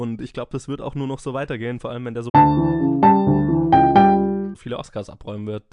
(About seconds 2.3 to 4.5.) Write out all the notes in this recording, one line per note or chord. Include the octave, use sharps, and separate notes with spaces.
D2 A5
E3
C#3
G3 A5
D2
E3
C#2 G5
G3 G5